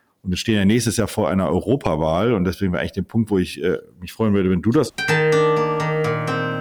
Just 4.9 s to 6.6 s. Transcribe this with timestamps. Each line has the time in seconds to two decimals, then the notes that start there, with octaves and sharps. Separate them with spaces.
4.98 G5
5.08 D#3 A5
5.32 D4
5.56 A#3
5.80 D#3
6.04 A#2
6.27 C4